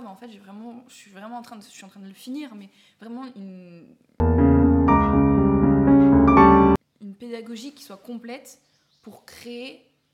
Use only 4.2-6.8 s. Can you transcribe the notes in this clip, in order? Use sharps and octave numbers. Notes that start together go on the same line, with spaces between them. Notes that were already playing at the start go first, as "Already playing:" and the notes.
Already playing: E2 A#3 A5
C#3
C#3
C#2 A#5 D6
C#3
G3
C#3
C#4
D2
D6
G3 A5 C#6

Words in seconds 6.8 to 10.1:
une pédagogie qui soit complète pour créer